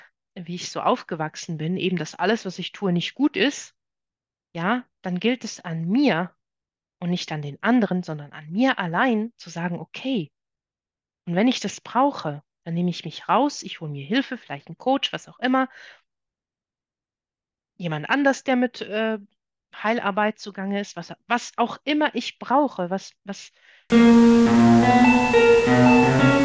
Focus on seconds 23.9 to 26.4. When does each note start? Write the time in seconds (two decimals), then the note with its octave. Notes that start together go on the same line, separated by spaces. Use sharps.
23.92 A#3
24.46 A#2
24.83 B3
25.04 A5
25.33 A#4
25.67 B2
25.86 A5
26.03 C3
26.19 C#4